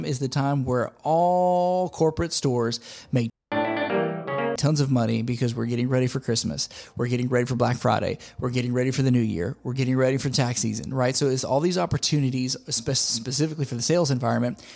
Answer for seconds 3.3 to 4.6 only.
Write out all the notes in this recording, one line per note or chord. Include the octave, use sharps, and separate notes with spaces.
A2 D4
E4
D4
E3 G3 A#3
C#3 C#4
A#3